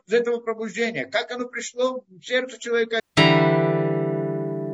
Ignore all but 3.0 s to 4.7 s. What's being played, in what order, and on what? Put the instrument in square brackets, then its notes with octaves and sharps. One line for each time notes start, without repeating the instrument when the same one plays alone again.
[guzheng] D3 E3 G3 E4 A#5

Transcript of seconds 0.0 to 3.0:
из этого пробуждения. Как оно пришло в сердце человека,